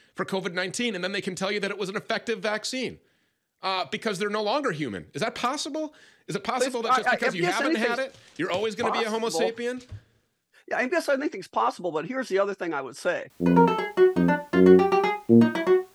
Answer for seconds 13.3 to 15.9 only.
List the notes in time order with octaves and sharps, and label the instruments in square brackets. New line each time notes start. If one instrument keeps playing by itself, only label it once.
[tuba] F2
[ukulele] B4
A#4
A4
G#4
F#4
[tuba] F2 [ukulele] D#4
[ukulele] D4
[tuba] F#2 [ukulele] F4
[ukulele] F#4
G4
G4
G#4
[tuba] A#2
[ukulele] D#4
E4
F#4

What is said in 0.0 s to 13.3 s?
for COVID 19. And then they can tell you that it was an effective vaccine uh, because they're no longer human. Is that possible? Is it possible that I- just I- because you haven't had it, you're always going to be a Homo sapien? Yeah, I guess I think it's possible, but here's the other thing I would say